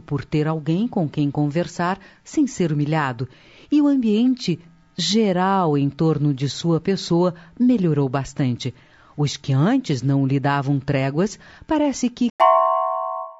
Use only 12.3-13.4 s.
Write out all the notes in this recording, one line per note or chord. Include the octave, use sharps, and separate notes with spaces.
E5 F#5 G#5 A#5 C6 C#6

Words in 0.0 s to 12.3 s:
por ter alguém com quem conversar sem ser humilhado, e o ambiente geral em torno de sua pessoa melhorou bastante. Os que antes não lhe davam tréguas parece que